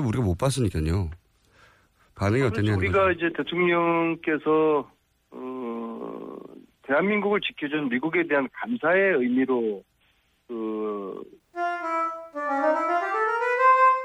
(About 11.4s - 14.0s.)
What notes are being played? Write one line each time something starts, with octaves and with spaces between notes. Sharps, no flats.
F4
E4
D4
C#4
D4
D#4
E4
F4
G4
A4
A#4
B4
C5
C5